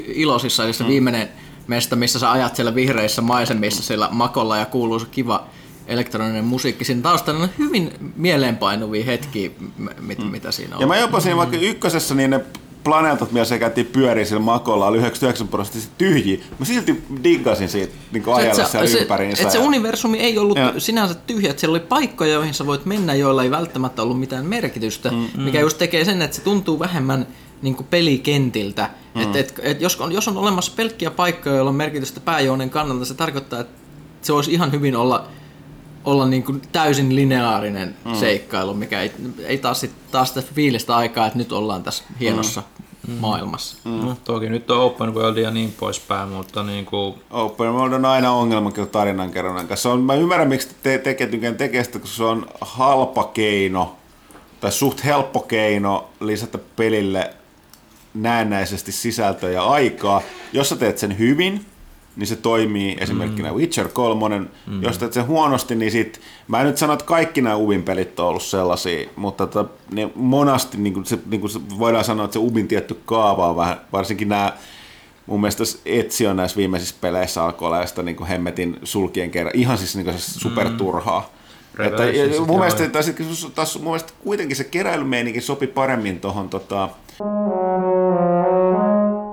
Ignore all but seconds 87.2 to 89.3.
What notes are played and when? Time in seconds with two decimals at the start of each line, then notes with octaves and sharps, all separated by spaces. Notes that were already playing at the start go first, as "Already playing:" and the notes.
Already playing: G#3
87.47 F#3
87.78 F#3
88.10 F3
88.41 F#3
88.73 G#3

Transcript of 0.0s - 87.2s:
Ilosissa, eli se viimeinen mesta, missä sä ajat siellä vihreissä maisemissa siellä makolla ja kuuluu se kiva elektroninen musiikki siinä taustalla. On hyvin mieleenpainuvia hetkiä, mit, mitä siinä on. Ja mä jopa siinä vaikka ykkösessä, niin ne planeetat, missä se käytiin pyöriä sillä makolla, oli 99 prosenttisesti tyhjiä. Mä silti diggasin siitä niin Se, ajalla siellä se, ympäriinsä. että se universumi ei ollut Ja. sinänsä tyhjä, että siellä oli paikkoja, joihin sä voit mennä, joilla ei välttämättä ollut mitään merkitystä, mm, mikä just tekee sen, että se tuntuu vähemmän niin kuin pelikentiltä Mm. Et, et, et jos, on, jos on olemassa pelkkiä paikkoja, joilla on merkitystä pääjounen kannalta, se tarkoittaa, että se voisi ihan hyvin olla, olla niin kuin täysin lineaarinen mm. seikkailu, mikä ei, ei taas, sit, taas sitä fiilistä aikaa, että nyt ollaan tässä hienossa mm. maailmassa. Mm. No, toki nyt on open world ja niin poispäin, mutta niin kuin... Open world on aina ongelma kyllä tarinankerronnan kanssa. On, mä ymmärrän, miksi te, tekee tykkään tekee sitä, koska se on halpa keino, tai suht helppo keino lisätä pelille näennäisesti sisältöä ja aikaa. Jos sä teet sen hyvin, niin se toimii esimerkkinä mm. Witcher 3. Mm. Jos teet sen huonosti, niin sit, mä en nyt sano, että kaikki nämä Ubin pelit on ollut sellaisia, mutta tota, ne monasti niin kuin se, niin kuin se, voidaan sanoa, että se Ubin tietty kaava on vähän, varsinkin nämä mun mielestä Etsi on näissä viimeisissä peleissä alkoi olla sitä niin kuin hemmetin sulkien kerran, ihan siis niin kuin se superturhaa. Mm. Että, mun, mielestä, taas, taas, mun mielestä kuitenkin se keräilymeininki sopi paremmin tuohon tota,